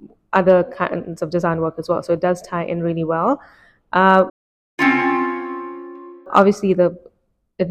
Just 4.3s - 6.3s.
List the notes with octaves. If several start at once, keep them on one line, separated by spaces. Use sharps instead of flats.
C4 C#4 F4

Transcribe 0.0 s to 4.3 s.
other kinds of design work as well. So it does tie in really well. Uh,